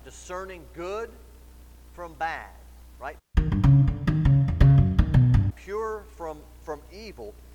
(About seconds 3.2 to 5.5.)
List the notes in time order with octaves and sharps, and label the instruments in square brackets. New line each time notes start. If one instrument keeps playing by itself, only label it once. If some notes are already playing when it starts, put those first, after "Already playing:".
[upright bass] D#3
G2
C#3
D3
D#3
C#3
E2
C#3
F#2
D#3
B2
G2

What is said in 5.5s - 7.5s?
Pure from, from evil.